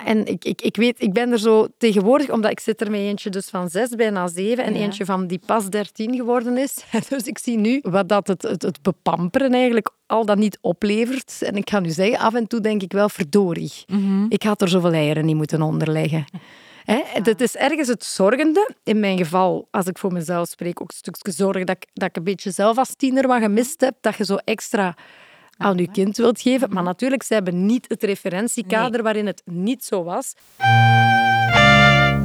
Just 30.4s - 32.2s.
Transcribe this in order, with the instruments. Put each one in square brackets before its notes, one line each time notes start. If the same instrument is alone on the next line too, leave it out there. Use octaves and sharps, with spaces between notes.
[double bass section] A#2 [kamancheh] G5
[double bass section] C#2 [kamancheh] D5 F5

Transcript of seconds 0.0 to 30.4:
En ik, ik, ik weet, ik ben er zo tegenwoordig, omdat ik zit er met eentje dus van zes bijna zeven en Ja. eentje van die pas dertien geworden is. Dus ik zie nu wat dat het, het, het bepamperen eigenlijk al dat niet oplevert. En ik ga nu zeggen, af en toe denk ik wel, verdorie. Ik had er zoveel eieren niet moeten onderleggen. Hè, Het is ergens het zorgende. In mijn geval, als ik voor mezelf spreek, ook een stukje zorgen dat ik, dat ik een beetje zelf als tiener wat gemist heb. Dat je zo extra aan je kind wilt geven. Maar natuurlijk, ze hebben niet het referentiekader waarin het niet zo was.